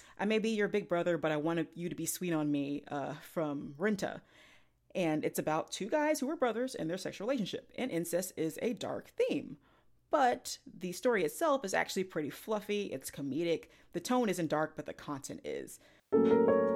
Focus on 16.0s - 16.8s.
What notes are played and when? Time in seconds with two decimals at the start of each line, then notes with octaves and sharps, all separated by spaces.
16.12 A2 F#3 A#3 C#4 A4
16.31 A#4
16.48 C#5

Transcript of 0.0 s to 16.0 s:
I may be your big brother, but I want you to be sweet on me uh, from Renta. And it's about two guys who are brothers and their sexual relationship. And incest is a dark theme but the story itself is actually pretty fluffy. It's comedic. The tone isn't dark, but the content is.